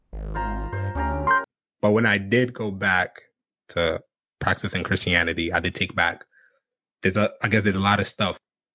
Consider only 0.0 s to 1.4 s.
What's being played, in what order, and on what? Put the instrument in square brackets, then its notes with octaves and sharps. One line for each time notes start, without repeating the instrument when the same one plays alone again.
[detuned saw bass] G#1
[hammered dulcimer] F4 C5 A#5
[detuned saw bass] G2 [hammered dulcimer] C5
[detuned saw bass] D2 [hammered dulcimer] C#4 G4 A#5
[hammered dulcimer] A#4 [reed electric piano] C6 G6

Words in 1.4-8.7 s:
but when I did go back to practicing Christianity, I did take back. There's a, I guess there's a lot of stuff